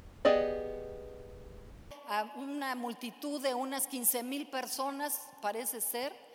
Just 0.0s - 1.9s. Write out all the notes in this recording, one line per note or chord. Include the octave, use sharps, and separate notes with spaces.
B3 G4 G#4 D5 D#5